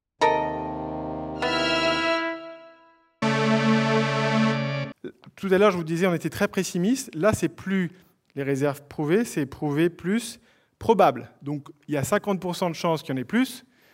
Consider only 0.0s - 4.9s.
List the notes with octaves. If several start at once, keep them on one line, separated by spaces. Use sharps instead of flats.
D#2 C3 D#3 A4 A#4 D#5
B3 E4 E5 E6 F6
C#3 A3 D5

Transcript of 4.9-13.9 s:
Tout à l'heure, je vous disais, on était très pessimiste. Là, c'est plus les réserves prouvées, c'est prouvé plus probable. Donc, il y a 50% de chances qu'il y en ait plus,